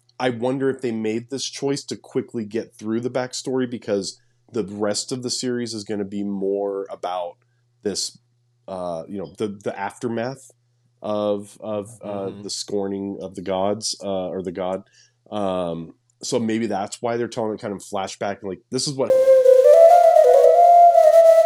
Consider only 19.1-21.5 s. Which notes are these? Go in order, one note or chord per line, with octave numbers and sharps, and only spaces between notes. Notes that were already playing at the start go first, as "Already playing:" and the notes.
Already playing: C5
B4
C5
D5
E5
F5
E5
D#5
B4
C#5
E5
F5
E5
D#5
E5
E5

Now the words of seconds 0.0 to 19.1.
I wonder if they made this choice to quickly get through the backstory because the rest of the series is going to be more about this, uh, you know, the the aftermath of of uh, Mhm. the scorning of the gods uh, or the god. Um, so maybe that's why they're telling it kind of flashback, like this is what